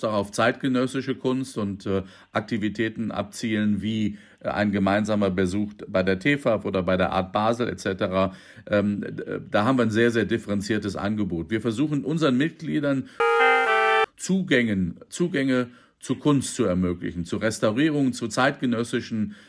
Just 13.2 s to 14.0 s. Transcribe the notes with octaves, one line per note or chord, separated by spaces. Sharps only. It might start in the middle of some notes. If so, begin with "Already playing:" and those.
Already playing: G#4 A#4
C4
A3 G4 A4